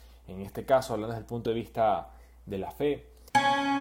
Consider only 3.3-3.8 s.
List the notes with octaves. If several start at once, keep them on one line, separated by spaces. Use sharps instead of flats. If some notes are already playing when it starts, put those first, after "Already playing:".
C#4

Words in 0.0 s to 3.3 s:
En este caso, hablando desde el punto de vista de la fe,